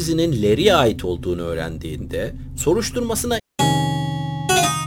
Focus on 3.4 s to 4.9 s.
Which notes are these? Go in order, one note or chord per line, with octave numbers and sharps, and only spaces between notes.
F2 C3 D#3 C#4
F#4
F4
D#4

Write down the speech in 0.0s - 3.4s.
izinin Larry'e ait olduğunu öğrendiğinde, soruşturmasına